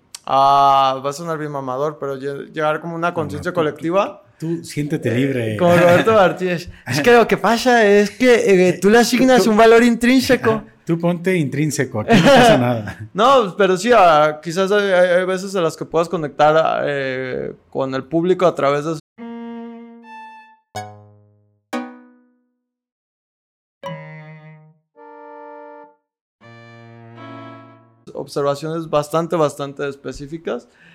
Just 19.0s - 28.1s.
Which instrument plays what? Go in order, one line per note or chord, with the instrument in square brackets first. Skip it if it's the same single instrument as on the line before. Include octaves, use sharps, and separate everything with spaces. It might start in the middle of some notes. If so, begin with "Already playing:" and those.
[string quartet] A#3
A5
[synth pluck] G#2 F#5 G#6 C#7
B3 D#4 C#5 G5
[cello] D#3 [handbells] C#5 B5
[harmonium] D4 A#4 D5
[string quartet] A#2 [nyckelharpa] D5
[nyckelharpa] C#4 E4